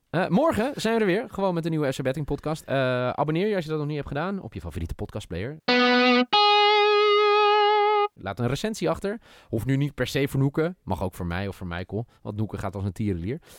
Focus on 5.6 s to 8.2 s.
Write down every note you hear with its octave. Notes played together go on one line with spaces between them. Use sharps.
B3
G#4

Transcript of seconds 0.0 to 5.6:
Uh, morgen zijn we er weer, gewoon met een nieuwe FC Betting podcast. Uh, abonneer je als je dat nog niet hebt gedaan op je favoriete podcastplayer.